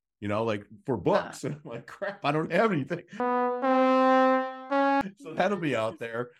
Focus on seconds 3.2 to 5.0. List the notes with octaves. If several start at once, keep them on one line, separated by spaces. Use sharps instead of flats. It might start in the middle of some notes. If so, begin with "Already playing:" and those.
Already playing: B3
C4
C#4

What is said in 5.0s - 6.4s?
So that'll be out there.